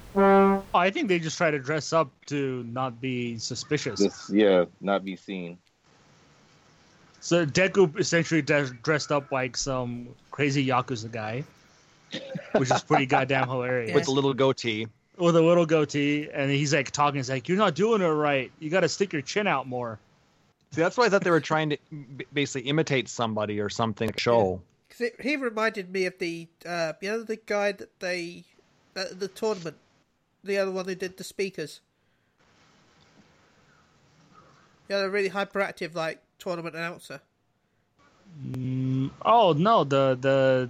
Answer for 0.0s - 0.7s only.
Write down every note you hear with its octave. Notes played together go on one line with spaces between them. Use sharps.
G3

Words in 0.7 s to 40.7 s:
I think they just try to dress up to not be suspicious. Just yeah, not be seen. So Deku essentially des- dressed up like some crazy yakuza guy, which is pretty goddamn hilarious. With a little goatee. With a little goatee, and he's like talking. He's like, "You're not doing it right. You got to stick your chin out more." See, that's why I thought they were trying to basically imitate somebody or something. Show. Because he reminded me of the, uh, you know, the guy that they, uh, the tournament, the other one who did the speakers. Yeah, a really hyperactive, like, tournament announcer. Oh no, the the